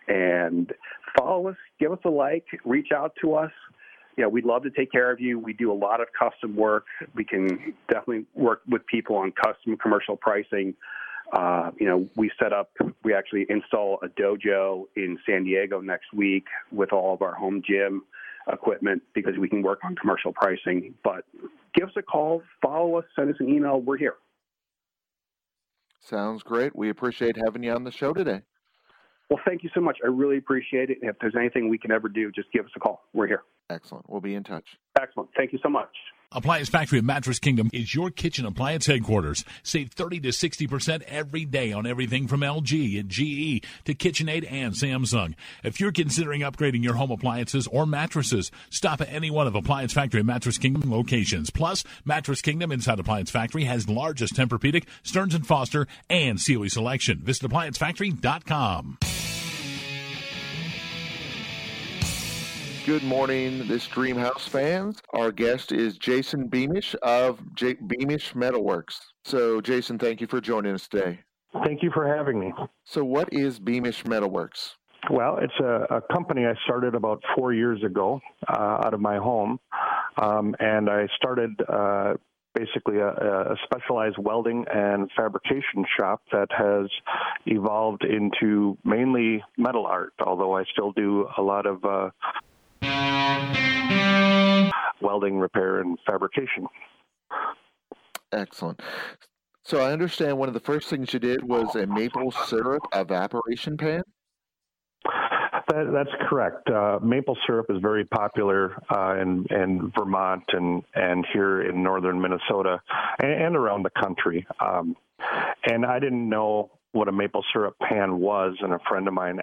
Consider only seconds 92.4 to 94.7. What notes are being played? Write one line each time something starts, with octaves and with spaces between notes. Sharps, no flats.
C#3
C4
G3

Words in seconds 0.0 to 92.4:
And follow us, give us a like, reach out to us you know, we'd love to take care of you. We do a lot of custom work. We can definitely work with people on custom commercial pricing. Uh, you know, we set up, we actually install a dojo in San Diego next week with all of our home gym equipment because we can work on commercial pricing. But give us a call, follow us, send us an email. We're here. Sounds great. We appreciate having you on the show today. Well, thank you so much. I really appreciate it. And if there's anything we can ever do, just give us a call. We're here. Excellent. We'll be in touch. Excellent. Thank you so much. Appliance Factory of Mattress Kingdom is your kitchen appliance headquarters. Save 30 to 60% every day on everything from LG and GE to KitchenAid and Samsung. If you're considering upgrading your home appliances or mattresses, stop at any one of Appliance Factory of Mattress Kingdom locations. Plus, Mattress Kingdom inside Appliance Factory has largest Tempur-Pedic, Stearns & Foster, and Sealy selection. Visit ApplianceFactory.com. Good morning, this Dreamhouse fans. Our guest is Jason Beamish of J- Beamish Metalworks. So, Jason, thank you for joining us today. Thank you for having me. So, what is Beamish Metalworks? Well, it's a, a company I started about four years ago uh, out of my home. Um, and I started uh, basically a, a, specialized welding and fabrication shop that has evolved into mainly metal art, although I still do a lot of uh,